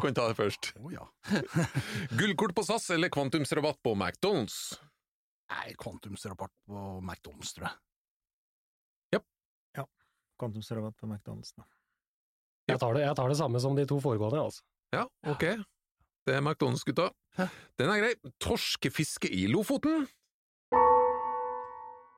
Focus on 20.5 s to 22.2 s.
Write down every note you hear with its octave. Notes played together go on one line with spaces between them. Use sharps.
B4 A5 A#5 C#6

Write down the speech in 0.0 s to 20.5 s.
kan ta det først. Oh, ja. Gullkort på SAS eller kvantumsrabatt på McDonald's? Nei, kvantumsrabatt på McDonald's, tror jeg. Ja, Kvantumsrabatt på McDonald's. Da. Jeg tar, det, jeg tar det samme som de to foregående, altså. Ja, ok. Det er McDonald's, gutta. Den er grei. Torskefiske i Lofoten